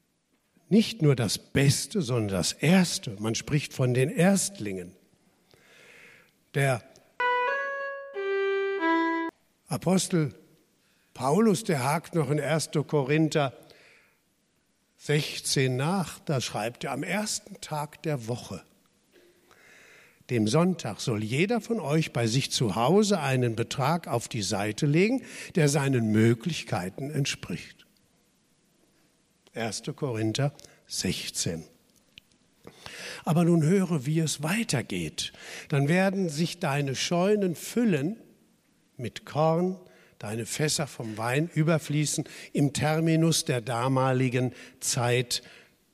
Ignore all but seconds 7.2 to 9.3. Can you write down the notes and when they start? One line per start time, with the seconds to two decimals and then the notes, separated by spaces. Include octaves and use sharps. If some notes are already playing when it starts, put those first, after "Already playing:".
Already playing: B4
7.47 C#5
8.14 G4
8.80 E4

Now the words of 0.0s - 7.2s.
nicht nur das Beste, sondern das Erste. Man spricht von den Erstlingen. Der